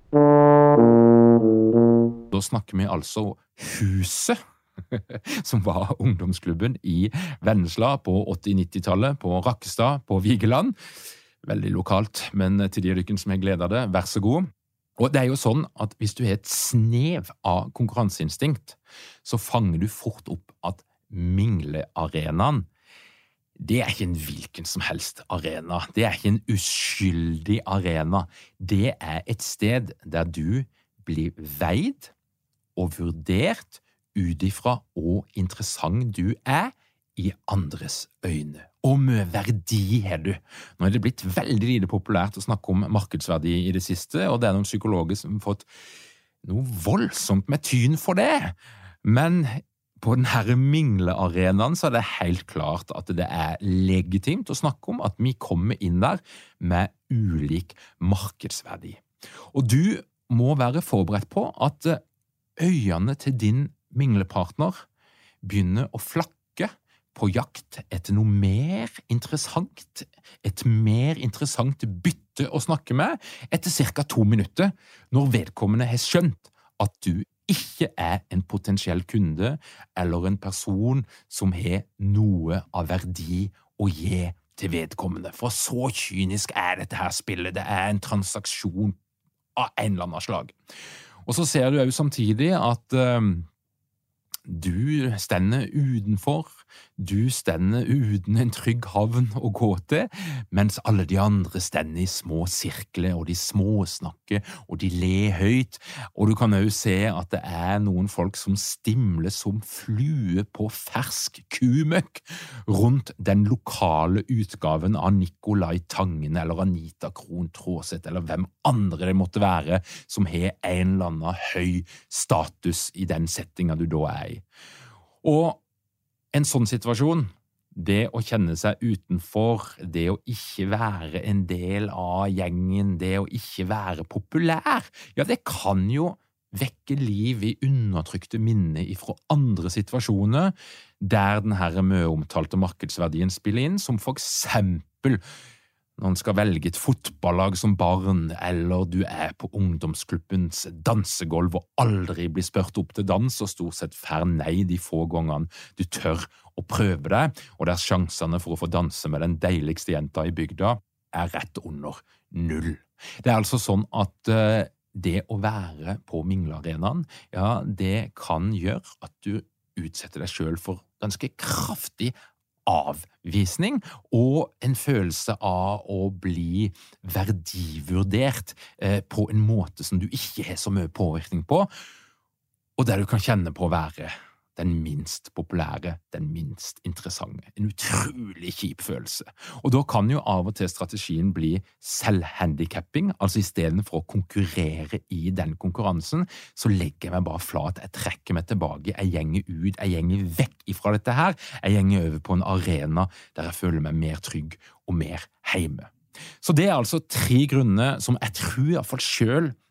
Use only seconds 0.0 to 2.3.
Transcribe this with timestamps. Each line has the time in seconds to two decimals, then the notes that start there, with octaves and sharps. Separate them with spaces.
0.14 D3
0.77 A#2
1.40 A2
1.73 A#2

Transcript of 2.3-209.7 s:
da snakker vi altså Huset, som var ungdomsklubben i Vennesla på 80-90-tallet, på Rakkestad, på Vigeland. Veldig lokalt, men til de av dere som har glede av det, vær så god. Og det er jo sånn at Hvis du har et snev av konkurranseinstinkt, så fanger du fort opp at minglearenaen det er ikke en hvilken som helst arena. Det er ikke en uskyldig arena. Det er et sted der du blir veid og vurdert ut ifra hvor interessant du er i andres øyne. Og mye verdi har du. Nå er det blitt veldig lite populært å snakke om markedsverdi i det siste, og det er noen psykologer som har fått noe voldsomt med tyn for det. Men på denne minglearenaen er det helt klart at det er legitimt å snakke om at vi kommer inn der med ulik markedsverdi. Og du må være forberedt på at øynene til din minglepartner begynner å flakke på jakt etter noe mer interessant, et mer interessant bytte å snakke med, etter ca. to minutter, når vedkommende har skjønt at du ikke er en potensiell kunde eller en person som har noe av verdi å gi til vedkommende. For så kynisk er dette her spillet. Det er en transaksjon av en eller annen slag. Og så ser du òg samtidig at um, du stender utenfor, du stender uten en trygg havn å gå til, mens alle de andre stender i små sirkler, og de småsnakker, og de ler høyt, og du kan òg se at det er noen folk som stimler som flue på fersk kumøkk rundt den lokale utgaven av Nicolai Tangen eller Anita Krohn Traaseth eller hvem andre det måtte være som har en eller annen høy status i den settinga du da er i. Og en sånn situasjon, det å kjenne seg utenfor, det å ikke være en del av gjengen, det å ikke være populær, ja, det kan jo vekke liv i undertrykte minner ifra andre situasjoner der denne mye omtalte markedsverdien spiller inn, som for eksempel når en skal velge et fotballag som barn, eller du er på ungdomsklubbens dansegulv og aldri blir spurt opp til dans, og stort sett får nei de få gangene du tør å prøve deg, og der sjansene for å få danse med den deiligste jenta i bygda er rett under null. Det er altså sånn at uh, det å være på minglearenaen, ja, det kan gjøre at du utsetter deg sjøl for ganske kraftig avvisning og en følelse av å bli verdivurdert eh, på en måte som du ikke har så mye påvirkning på, og der du kan kjenne på å være den minst populære, den minst interessante. En utrolig kjip følelse. Og da kan jo av og til strategien bli selvhandicapping, altså istedenfor å konkurrere i den konkurransen, så legger jeg meg bare flat, jeg trekker meg tilbake, jeg gjenger ut, jeg gjenger vekk ifra dette her, jeg gjenger over på en arena der jeg føler meg mer trygg og mer heime. Så det er altså tre grunner som jeg tror iallfall sjøl